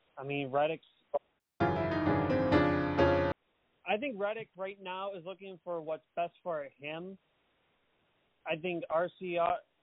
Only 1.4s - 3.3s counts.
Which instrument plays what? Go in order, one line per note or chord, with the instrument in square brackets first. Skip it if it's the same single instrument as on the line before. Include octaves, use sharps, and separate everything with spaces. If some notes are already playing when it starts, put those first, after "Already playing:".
[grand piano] G#1 F#2 C#3 E3 F4
E4
D#4
G#1 F#2 C#3 E3 D4
C4
F2 C#3 F3 D4
F2 C#3 F3 C#4